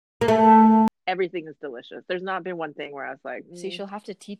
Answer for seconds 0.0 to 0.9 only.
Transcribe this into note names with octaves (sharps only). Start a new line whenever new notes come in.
A#3
A3